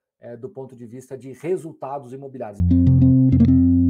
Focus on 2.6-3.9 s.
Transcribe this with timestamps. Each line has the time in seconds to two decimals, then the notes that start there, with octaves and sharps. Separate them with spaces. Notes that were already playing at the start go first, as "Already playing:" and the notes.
Already playing: F2
2.71 C4
2.87 C3
3.02 C4
3.32 F2 C4
3.40 A#3
3.48 C4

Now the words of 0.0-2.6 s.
é, do ponto de vista de resultados imobiliários.